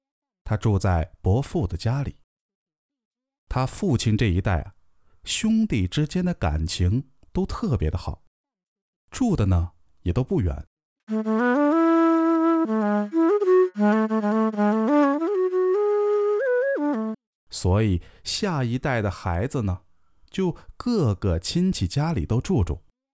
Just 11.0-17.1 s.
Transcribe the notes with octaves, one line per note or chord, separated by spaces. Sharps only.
A3
A3
B3
D4
E4
A3
G#3
E4
G#4
G#4
F#4
G#3
A3
A3
G#3
A3
A3
G#3
A3
D4
C#4
D4
E4
G#4
F#4
F#4
G#4
C#5
B4
C#5
D4
A3